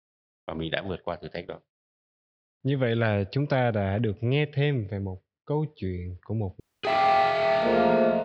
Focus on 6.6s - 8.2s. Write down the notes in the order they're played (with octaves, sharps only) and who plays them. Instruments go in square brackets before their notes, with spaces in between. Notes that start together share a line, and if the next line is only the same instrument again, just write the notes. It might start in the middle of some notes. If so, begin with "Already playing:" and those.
[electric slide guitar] G#4 E5 F5 [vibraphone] G5 D6
[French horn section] F3 A3 A#3 [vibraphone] D#5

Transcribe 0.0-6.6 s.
và mình đã vượt qua thử thách đó. Như vậy là chúng ta đã được nghe thêm về một câu chuyện của một